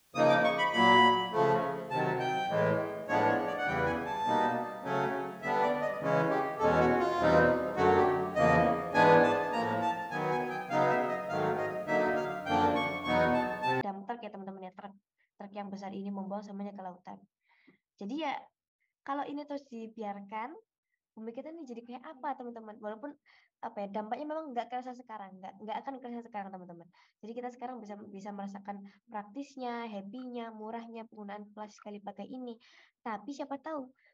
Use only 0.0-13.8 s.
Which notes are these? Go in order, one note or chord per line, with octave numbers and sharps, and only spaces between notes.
C#3 F3 A#3 D#4 D#6
D6
C#6
B5
A#2 F#3 A#3 B5
C#3 F3 A3
C3 D#3 F#3 A5
G5
A2 E3 G#3
A2 F3 G#3 B3 D4 C#5
C#5
D5
F#5
E2 C#3 E3 G3 G5
G#5
A5
B2 G3 A#3 D#4
C#3 F#3 A3 C#4
D3 G3 B3 D4 E5
D5
D#5
C#3 E3 G#3 C#4
G4
E2 B2 G#3 C#4 A4
F#4
F4
E2 B2 G3 C4 D#4
F#2 D3 F#3 A3 F#4
G4
E2 C#3 F3 A#3 D#5
G#2 E3 G#3 B3 D4 G#5
A5
A2 F3 A#3 A#5
A5
D#3 F#3 B3 G#5
G#5
G5
C#3 F#3 B3 D#4 F5
E5
D#5
G#2 D#3 F#3 A3 F5
D#5
D3 F#3 A#3 D#4 E5
F5
F#2 D3 F3 A#3 D4 G5
C#6
E2 B2 F#3 B3 D#4 C#6
A5
C3 A5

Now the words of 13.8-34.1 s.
dump truck ya teman-teman ya, truk truk yang besar ini membuang sampahnya ke lautan. Jadi ya kalau ini terus dibiarkan, bumi kita ini jadi kayak apa teman-teman? Walaupun apa ya dampaknya memang nggak kerasa sekarang nggak nggak akan kerasa sekarang teman-teman. Jadi kita sekarang bisa bisa merasakan praktisnya happynya murahnya penggunaan plastik sekali pakai ini. Tapi siapa tahu